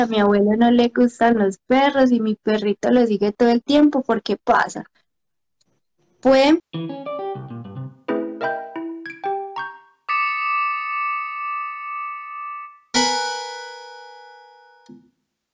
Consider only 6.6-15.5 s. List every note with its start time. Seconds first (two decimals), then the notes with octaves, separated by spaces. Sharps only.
6.74 E3
6.89 C#4
7.06 D5
7.19 G4
7.35 C2
7.50 A#2
7.65 G2
7.77 C3
8.08 A3 C4 C#4 E4 G#4 B4
8.41 A#4 D#5 E5 G5 B5 G6
8.76 E4
9.06 G#6 D7
9.24 G4 G5
9.56 A#5 C#6 G6
10.09 D6 D#6 A6 B6 C#7 E7
12.94 A#4 B4 F#5 G#5 B5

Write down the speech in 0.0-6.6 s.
a mi abuelo no le gustan los perros y mi perrito lo sigue todo el tiempo, ¿por qué pasa? Pueden,